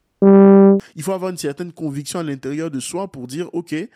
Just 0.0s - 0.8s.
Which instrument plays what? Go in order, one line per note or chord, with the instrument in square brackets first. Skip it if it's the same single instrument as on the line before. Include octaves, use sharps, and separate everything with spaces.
[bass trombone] G3